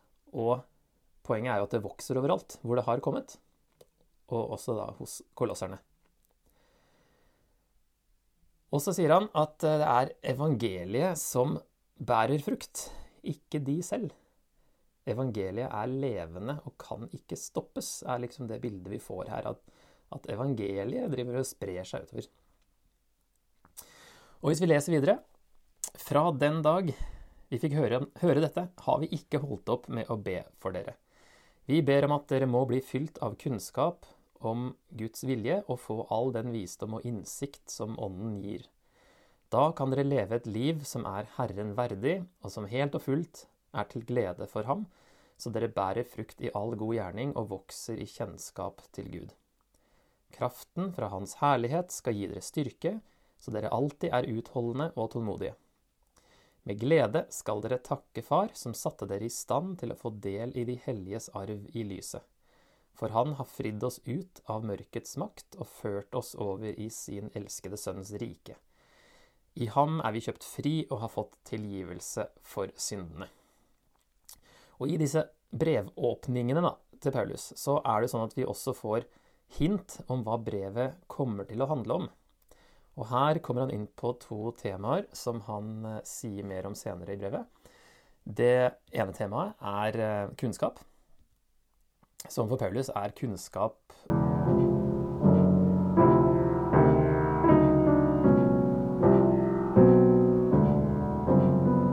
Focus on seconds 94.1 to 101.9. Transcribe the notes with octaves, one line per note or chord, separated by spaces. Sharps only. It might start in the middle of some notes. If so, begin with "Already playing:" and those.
Already playing: E1 E2 C#3 E3
C#2 C3 F3
F#1 F#2 D3
D2 C3 F3 E4
D2 C3 D#3
E4
D2 C#3 F#3 D#4
D4
C#2 B2 F#3 C#4
C2 C3 F3
B1 B2 F#3 C4
E1 D2 D3
G1 F#2 C#3 F3 C4
B3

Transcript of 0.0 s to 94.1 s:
Og poenget er jo at det vokser overalt hvor det har kommet, og også da hos kolosserne. Og så sier han at eh, det er evangeliet som bærer frukt, ikke de selv. Evangeliet er levende og kan ikke stoppes, er liksom det bildet vi får her. At, at evangeliet driver og sprer seg utover. Og hvis vi leser videre Fra den dag vi fikk høre, høre, dette, har vi ikke holdt opp med å be for dere. Vi ber om at dere må bli fylt av kunnskap om Guds vilje og få all den visdom og innsikt som Ånden gir. Da kan dere leve et liv som er Herren verdig, og som helt og fullt er til glede for ham, så dere bærer frukt i all god gjerning og vokser i kjennskap til Gud. Kraften fra Hans herlighet skal gi dere styrke, så dere alltid er utholdende og tålmodige. Med glede skal dere takke Far, som satte dere i stand til å få del i de helliges arv i lyset. For han har fridd oss ut av mørkets makt og ført oss over i sin elskede Sønns rike. I ham er vi kjøpt fri og har fått tilgivelse for syndene. Og i disse brevåpningene da, til Paulus så er det sånn at vi også får hint om hva brevet kommer til å handle om. Og her kommer han inn på to temaer som han eh, sier mer om senere i brevet. Det ene temaet er eh, kunnskap, som for Paulus er kunnskap